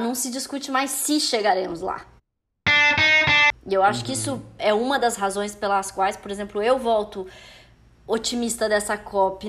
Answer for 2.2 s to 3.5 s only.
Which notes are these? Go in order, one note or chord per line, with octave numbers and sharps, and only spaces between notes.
D4
D#4
D4